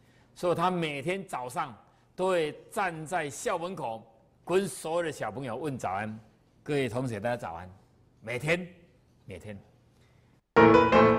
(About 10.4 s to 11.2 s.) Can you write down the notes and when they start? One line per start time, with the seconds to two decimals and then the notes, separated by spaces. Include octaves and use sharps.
10.56 A#1 A2 E3 A3 A#4
10.74 B4
10.92 A#1 A2 E3 A3 C5